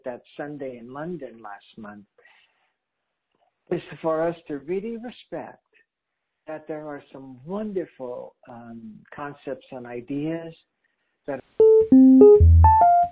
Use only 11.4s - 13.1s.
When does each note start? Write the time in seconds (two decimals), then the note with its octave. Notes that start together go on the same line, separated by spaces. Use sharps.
11.60 A4
11.92 C4
12.21 G#4
12.40 E2
12.64 A5
12.81 F5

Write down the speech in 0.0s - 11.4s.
that Sunday in London last month, is for us to really respect that there are some wonderful um, concepts and ideas that